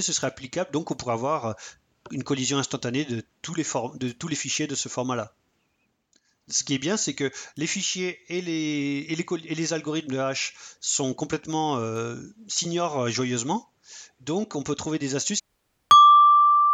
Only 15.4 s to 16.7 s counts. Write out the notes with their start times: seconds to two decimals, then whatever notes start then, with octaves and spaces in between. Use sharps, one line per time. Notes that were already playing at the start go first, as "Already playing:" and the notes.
15.91 D6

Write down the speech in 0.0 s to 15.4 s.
ce serait applicable. Donc, on pourrait avoir une collision instantanée de tous les, de tous les fichiers de ce format-là. Ce qui est bien, c'est que les fichiers et les, algorithmes de hash sont complètement euh, s'ignorent joyeusement. Donc, on peut trouver des astuces